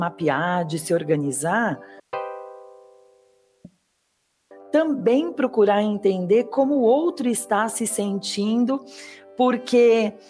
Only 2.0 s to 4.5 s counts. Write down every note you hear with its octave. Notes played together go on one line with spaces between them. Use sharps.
G4 B4 C5 D#5 G5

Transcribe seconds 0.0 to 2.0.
mapear, de se organizar,